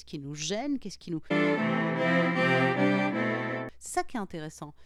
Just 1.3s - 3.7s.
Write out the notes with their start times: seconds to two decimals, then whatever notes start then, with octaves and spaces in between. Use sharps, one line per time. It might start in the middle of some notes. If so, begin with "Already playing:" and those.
Already playing: E3 G3 D4 F4 A4
1.58 C3 E3 A3 C4
1.97 F3 C4 E4
2.36 C3 F3 C4 G4
2.75 C3 G3 D4 G4
3.13 B2 A3 C4 E4 A4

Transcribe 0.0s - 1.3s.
qui nous gêne, qu'est-ce qui nous...